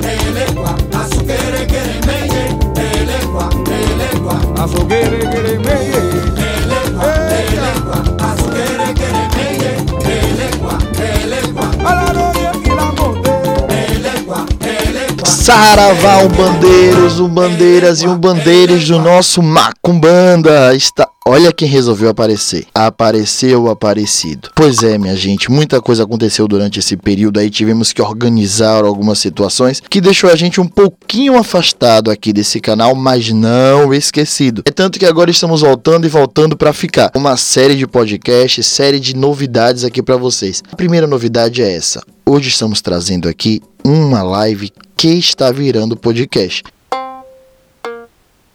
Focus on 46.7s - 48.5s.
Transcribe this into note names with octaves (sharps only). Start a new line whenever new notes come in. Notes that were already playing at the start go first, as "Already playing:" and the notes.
C4
A#3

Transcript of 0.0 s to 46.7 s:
Saravá, umbandeiros, umbandeiras e umbandeiros do nosso Macumbanda. Está... Olha quem resolveu aparecer. Apareceu o aparecido. Pois é, minha gente, muita coisa aconteceu durante esse período aí. Tivemos que organizar algumas situações que deixou a gente um pouquinho afastado aqui desse canal, mas não esquecido. É tanto que agora estamos voltando e voltando para ficar. Uma série de podcasts, série de novidades aqui para vocês. A primeira novidade é essa. Hoje estamos trazendo aqui uma live que está virando podcast.